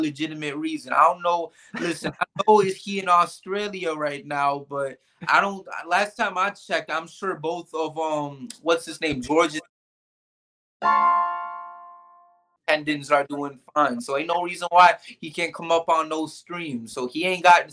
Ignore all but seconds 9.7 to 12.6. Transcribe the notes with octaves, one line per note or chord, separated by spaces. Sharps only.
F5 A5 C6 C#6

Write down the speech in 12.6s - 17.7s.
tendons are doing fine. So ain't no reason why he can't come up on those streams. So he ain't got the